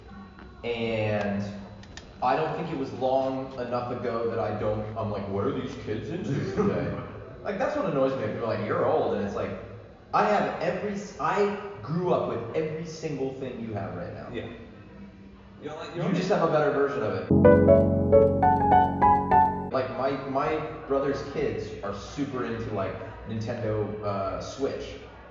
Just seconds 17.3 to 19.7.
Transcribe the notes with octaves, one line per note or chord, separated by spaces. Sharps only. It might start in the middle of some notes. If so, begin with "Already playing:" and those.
Already playing: F#1 F#2 E3 G#3
B4 D5
C#5 E5
A4 C#5
F#5 A5
G#5
F#5 A5
G#5 B5
F#5 A5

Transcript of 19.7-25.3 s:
Like my my brother's kids are super into like Nintendo uh, Switch.